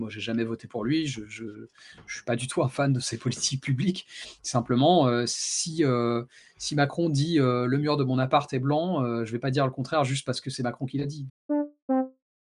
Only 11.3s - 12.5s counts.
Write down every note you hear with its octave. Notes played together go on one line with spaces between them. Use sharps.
D4
C4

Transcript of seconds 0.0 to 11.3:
Moi, j'ai jamais voté pour lui. Je, je, suis pas du tout un fan de ses politiques publiques. Simplement, euh, si euh, si Macron dit le mur de mon appart est blanc, je vais pas dire le contraire juste parce que c'est Macron qui l'a dit.